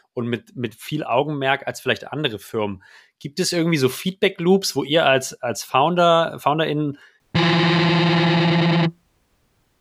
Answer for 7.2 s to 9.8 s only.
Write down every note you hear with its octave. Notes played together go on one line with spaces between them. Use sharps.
E3 F3